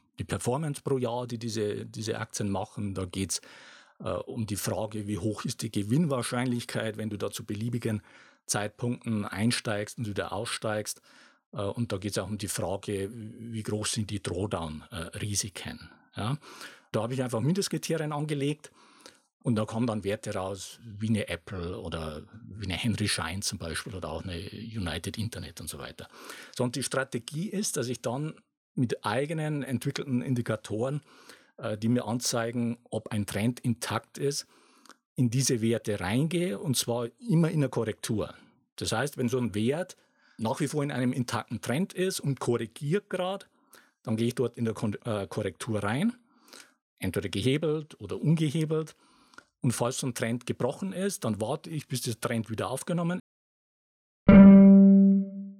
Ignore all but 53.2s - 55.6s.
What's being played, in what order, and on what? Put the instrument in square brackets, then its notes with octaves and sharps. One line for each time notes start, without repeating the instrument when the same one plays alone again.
[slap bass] G3